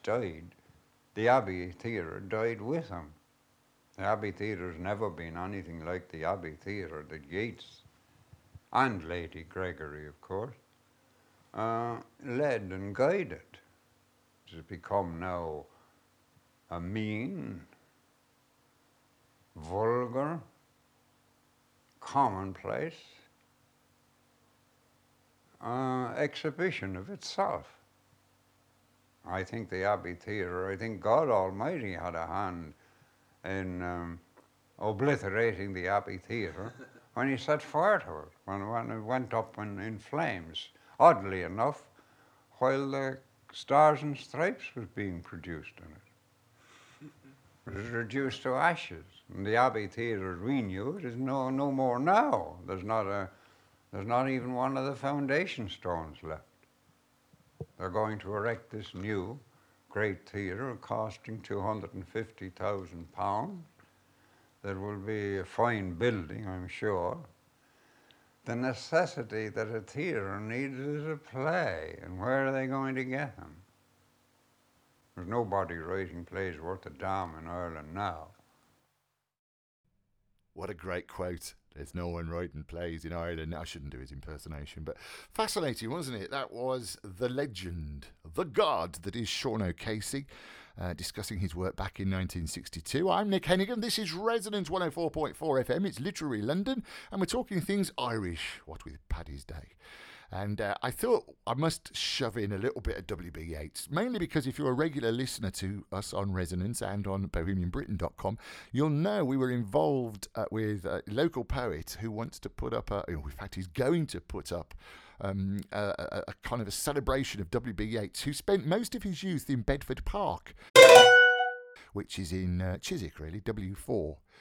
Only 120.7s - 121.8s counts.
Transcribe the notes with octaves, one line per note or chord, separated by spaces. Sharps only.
C5
E5
B4
F#5